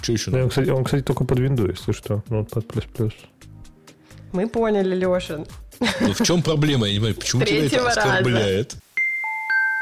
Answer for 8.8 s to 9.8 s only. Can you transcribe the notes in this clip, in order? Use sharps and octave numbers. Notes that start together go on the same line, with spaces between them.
C7
A5
G6